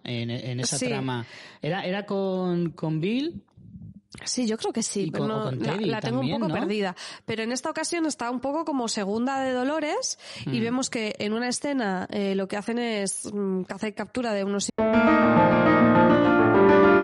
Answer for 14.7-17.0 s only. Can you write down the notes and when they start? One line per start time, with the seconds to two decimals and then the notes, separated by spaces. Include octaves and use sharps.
14.78 A3
14.93 A#3
15.07 D#4
15.22 A#2
15.37 F3
15.51 A#3
15.66 D#4
15.81 A#2
15.95 F3
16.10 D4
16.25 F4
16.39 A2
16.54 G3
16.69 D4
16.83 F4